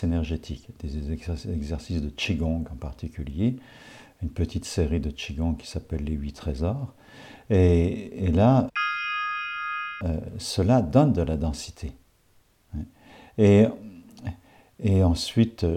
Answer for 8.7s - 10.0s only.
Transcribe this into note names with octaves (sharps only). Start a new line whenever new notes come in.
D#6 F6 G#6 C7 D#7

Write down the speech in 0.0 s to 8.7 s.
énergétiques, des exercices de Qigong en particulier, une petite série de Qigong qui s'appelle les huit trésors. Et, là,